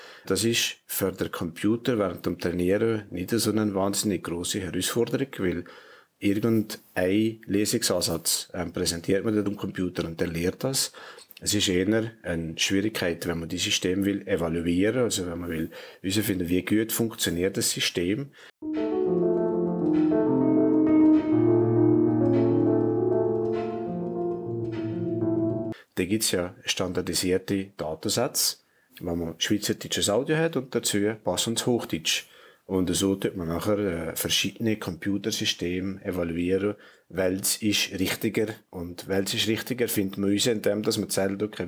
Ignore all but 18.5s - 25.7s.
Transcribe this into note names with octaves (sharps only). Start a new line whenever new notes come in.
D#4
A3
F#4
F3
A3
A3
F3
F3
D#3
D#3
A3
C3
D#4
A3
D#4
D#4
D#4
D#4
A#2
A3
A#2
D#4
A#2
A#2
C#4
A3
D#3
A3
A3
F#4
A3
A3
F4
F4
F4
F3
A#3
F4
F4
A#2
A2
A2
F3
A2
A2
A2
A2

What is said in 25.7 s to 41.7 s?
Da gibt's ja standardisierte Datensätze wenn man schweizerdeutsches Audio hat und dazu passendes Hochdeutsch. Und so tut man nachher äh, verschiedene Computersysteme evaluieren, welches ist richtiger und welches ist richtiger findet man uns indem, dass man zählt, okay,